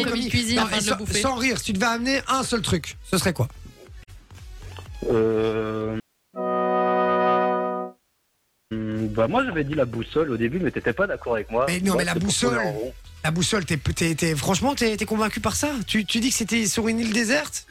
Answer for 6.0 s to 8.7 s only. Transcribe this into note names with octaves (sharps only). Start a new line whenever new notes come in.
F#3 B3 D#5